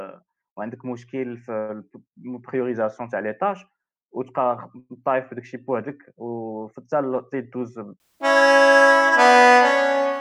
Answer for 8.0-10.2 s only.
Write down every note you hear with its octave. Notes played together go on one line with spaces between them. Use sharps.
C#4 E4
E4
B3 D4
C#4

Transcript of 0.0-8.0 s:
وعندك مشكل في ال priorisation تاع les tâches وتبقى طايف بداك الشيء بوحدك وفي حتى تيدوز